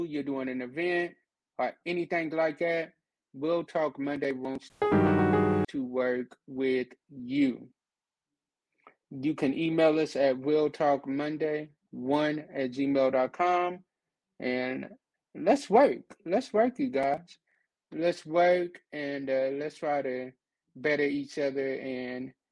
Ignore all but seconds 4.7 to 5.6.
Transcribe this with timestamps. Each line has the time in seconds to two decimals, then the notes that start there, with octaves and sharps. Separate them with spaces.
4.82 G#4
4.91 G2 D#3 F#3 G4
5.06 F#4
5.19 F#4
5.33 G#4